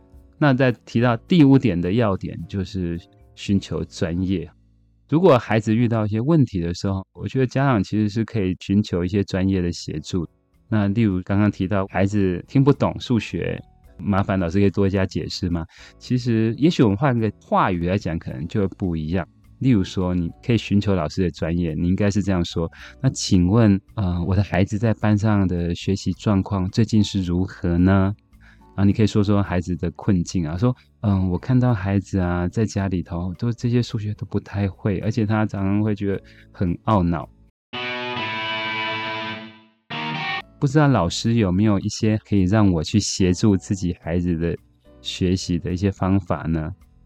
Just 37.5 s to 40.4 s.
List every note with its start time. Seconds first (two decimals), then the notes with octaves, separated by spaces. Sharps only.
37.74 B2
38.17 A3 E4
39.91 D#3 A#3
40.15 F#4 G4